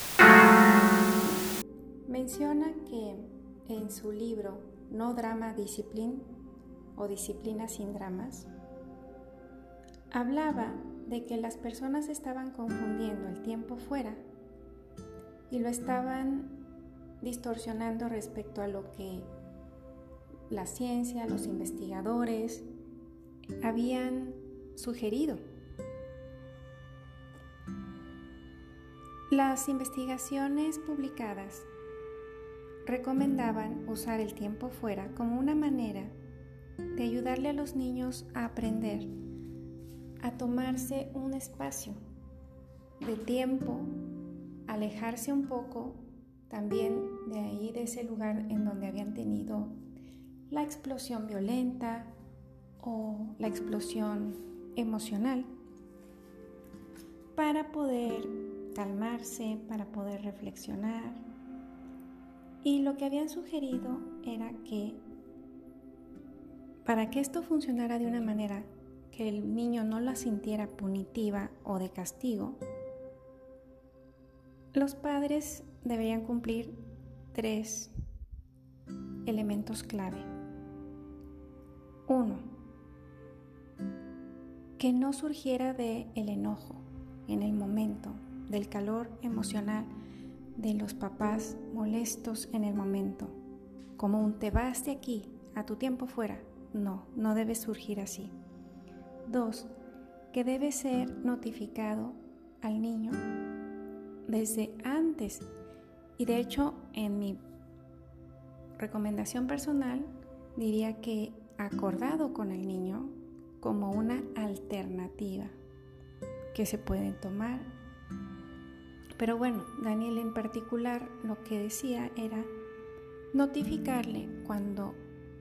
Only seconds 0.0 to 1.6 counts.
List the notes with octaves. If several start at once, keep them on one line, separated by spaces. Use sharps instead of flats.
F#3 G#3 A3 F4 F#4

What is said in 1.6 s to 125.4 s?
Menciona que en su libro No Drama Discipline o Disciplina sin Dramas, hablaba de que las personas estaban confundiendo el tiempo fuera y lo estaban distorsionando respecto a lo que la ciencia, los investigadores habían sugerido. Las investigaciones publicadas recomendaban usar el tiempo fuera como una manera de ayudarle a los niños a aprender a tomarse un espacio de tiempo, alejarse un poco también de ahí, de ese lugar en donde habían tenido la explosión violenta o la explosión emocional, para poder calmarse, para poder reflexionar. Y lo que habían sugerido era que para que esto funcionara de una manera que el niño no la sintiera punitiva o de castigo, los padres deberían cumplir tres elementos clave. Uno, que no surgiera de el enojo en el momento, del calor emocional de los papás molestos en el momento, como un te vas de aquí, a tu tiempo fuera. No, no debe surgir así. Dos, que debe ser notificado al niño desde antes. Y de hecho, en mi recomendación personal, diría que acordado con el niño como una alternativa que se pueden tomar. Pero bueno, Daniel en particular lo que decía era notificarle cuando